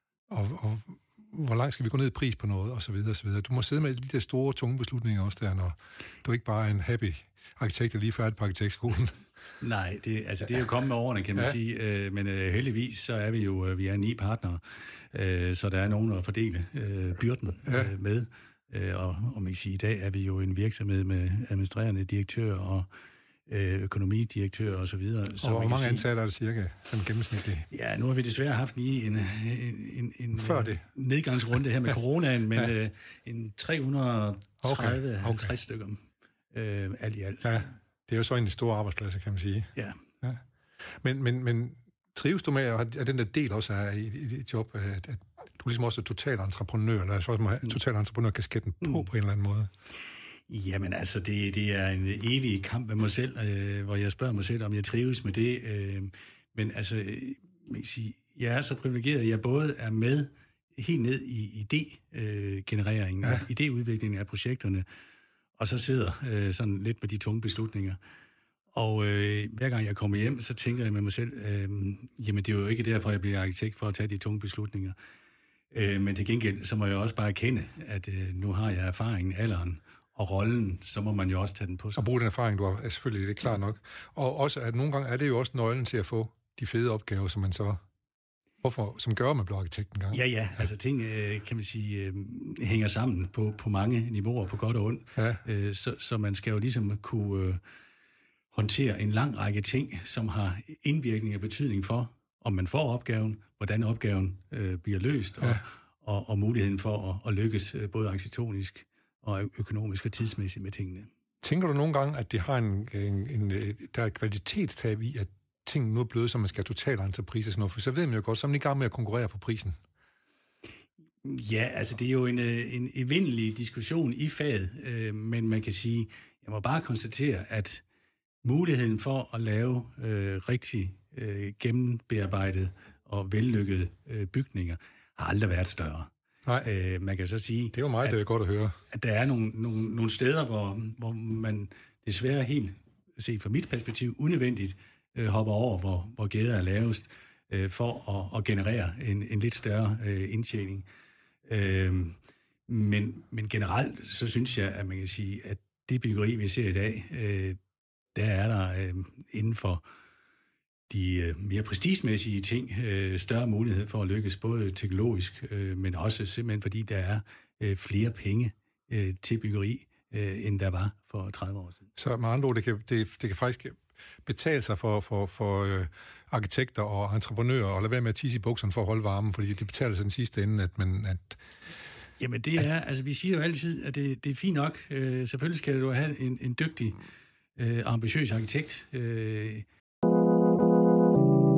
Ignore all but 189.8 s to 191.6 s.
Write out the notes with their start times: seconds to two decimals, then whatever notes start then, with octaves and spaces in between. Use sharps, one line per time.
190.03 F3 G#3 B3
190.59 F3 G#3 B3
191.15 C#3 E3 G3